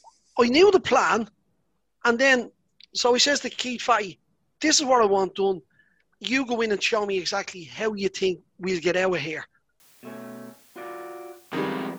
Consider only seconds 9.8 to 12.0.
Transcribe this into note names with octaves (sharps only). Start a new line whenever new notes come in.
B2 A3 C#4
F4 F#4 D5
C3 D#3 F3 G3 G#3 B3 A#4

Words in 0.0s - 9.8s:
I knew the plan. And then, so he says to Keith Fahey, this is what I want done. You go in and show me exactly how you think we'll get out of here.